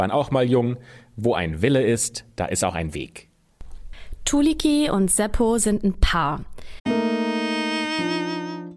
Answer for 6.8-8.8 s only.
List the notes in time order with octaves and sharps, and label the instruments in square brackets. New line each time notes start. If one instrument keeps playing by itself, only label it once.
[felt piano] A3 A#3 [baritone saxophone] D#4
[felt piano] F3 D4